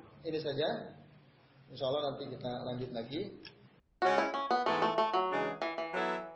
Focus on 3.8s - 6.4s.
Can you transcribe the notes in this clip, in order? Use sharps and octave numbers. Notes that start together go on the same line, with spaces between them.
C#3 G#3 C#4 F#4
E4
C#4
B3
G#2 E3 A3 B3 E4 A4
A3
A3
F#3
C#3 E3 G#3 D4 G#4
E3
E3
F#3 B3 E4 A4 E5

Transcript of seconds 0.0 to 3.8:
ini saja. Insya Allah nanti kita lanjut lagi